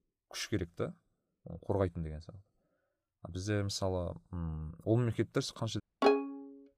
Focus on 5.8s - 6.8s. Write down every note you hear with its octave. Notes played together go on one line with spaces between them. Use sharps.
C#4 G#4 G#5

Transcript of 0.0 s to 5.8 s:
күш керек та. Қорғайтын деген сияқты. Бізде мысалы м ол мемлекеттер қанша